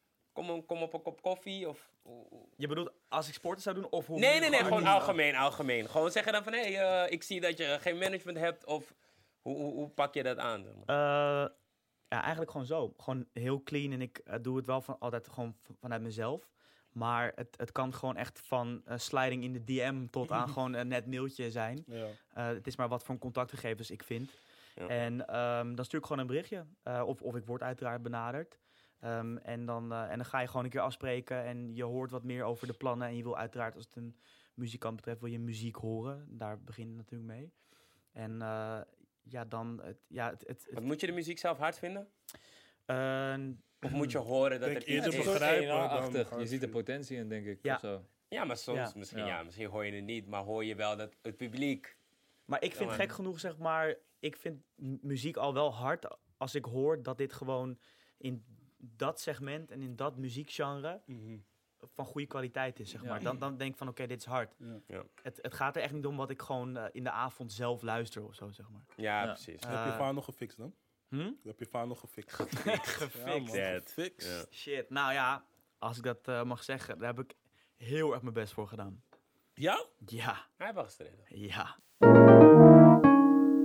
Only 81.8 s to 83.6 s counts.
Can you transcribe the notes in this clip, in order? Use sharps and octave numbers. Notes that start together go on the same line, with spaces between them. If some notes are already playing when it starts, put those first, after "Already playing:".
A#2 G#3 C#4 E4 A#4
A#4
G4
D#4
D#3 A#3 E4
C#4